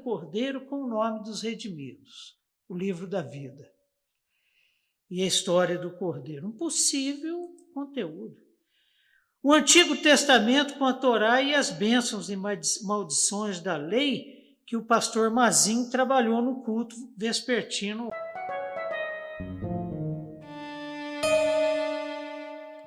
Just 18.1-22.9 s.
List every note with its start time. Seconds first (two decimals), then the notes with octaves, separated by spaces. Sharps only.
18.11 E5
18.35 F#5
18.49 C#5
18.76 E5
18.91 D#5
19.40 F#2
19.62 A2 F3
19.92 D#3
20.46 D4
21.23 D#5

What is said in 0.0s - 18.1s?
Cordeiro com o nome dos redimidos, o livro da vida. E a história do Cordeiro, um possível conteúdo. O Antigo Testamento com a Torá e as bênçãos e maldições da lei que o pastor Mazin trabalhou no culto vespertino